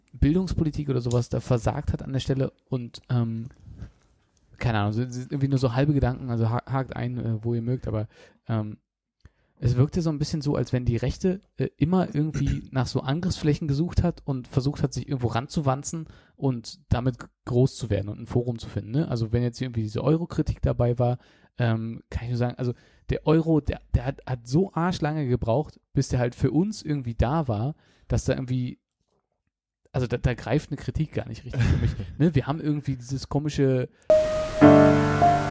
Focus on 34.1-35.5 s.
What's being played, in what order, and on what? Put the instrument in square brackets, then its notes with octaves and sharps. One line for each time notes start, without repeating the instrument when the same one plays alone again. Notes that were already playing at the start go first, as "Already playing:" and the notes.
Already playing: [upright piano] D#5
[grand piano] G2 D3 A3 D4
[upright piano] F5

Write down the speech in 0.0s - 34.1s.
Bildungspolitik oder sowas da versagt hat an der Stelle und ähm, keine Ahnung, so irgendwie nur so halbe Gedanken, also ha- hakt ein, äh, wo ihr mögt, aber ähm, es wirkte so ein bisschen so, als wenn die Rechte äh, immer irgendwie nach so Angriffsflächen gesucht hat und versucht hat, sich irgendwo ranzuwanzen und damit groß zu werden und ein Forum zu finden. Ne? Also wenn jetzt irgendwie diese Euro-Kritik dabei war, ähm, kann ich nur sagen, also der Euro, der, der hat, hat so arschlange gebraucht, bis der halt für uns irgendwie da war, dass da irgendwie, also da, da greift eine Kritik gar nicht richtig für mich. ne? Wir haben irgendwie dieses komische